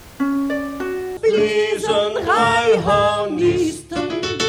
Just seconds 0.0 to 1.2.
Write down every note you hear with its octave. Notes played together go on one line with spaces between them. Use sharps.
C#4
D5
F#4